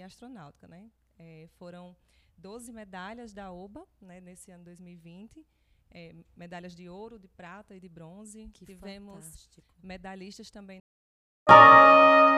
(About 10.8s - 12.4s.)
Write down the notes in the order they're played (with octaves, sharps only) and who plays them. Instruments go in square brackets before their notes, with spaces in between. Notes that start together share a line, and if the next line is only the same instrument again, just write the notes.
[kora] C#4 A#4 D5 [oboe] D#5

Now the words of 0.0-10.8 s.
e Astronáutica. Né? É, foram 12 medalhas da OBA né, nesse ano 2020. É, medalhas de ouro, de prata e de bronze. Que Tivemos fantástico. medalhistas também